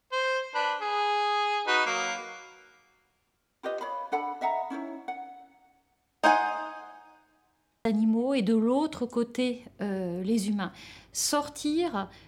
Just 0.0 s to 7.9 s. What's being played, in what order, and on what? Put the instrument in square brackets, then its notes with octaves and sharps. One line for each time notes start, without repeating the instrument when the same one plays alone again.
[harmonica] C5
D4 B4
G#4
D#4 F#4 B4
F#3 A#3
[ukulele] F4 G4 B4 D#5
C#5 F5 B5
D4 A4 F#5 B5
D#5 E5 F#5 A#5
C#4 D#4 E4 C#5
F#5
[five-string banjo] D#4 C5 F#5 G#5